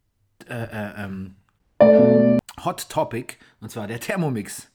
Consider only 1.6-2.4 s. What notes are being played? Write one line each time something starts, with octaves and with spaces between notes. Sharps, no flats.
A3 D5
B2
A3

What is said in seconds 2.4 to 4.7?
Hot Topic, und zwar der Thermomix.